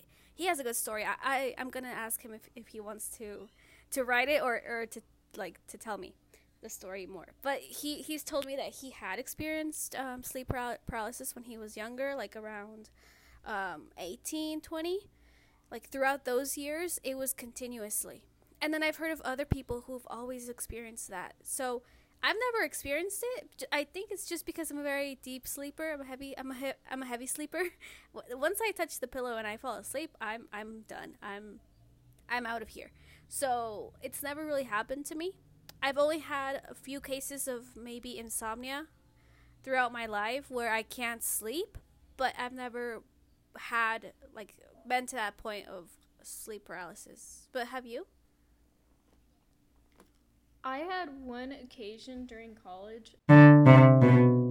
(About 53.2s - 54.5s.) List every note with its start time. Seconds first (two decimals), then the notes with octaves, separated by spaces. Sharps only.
53.30 D3
53.66 C3
54.02 B2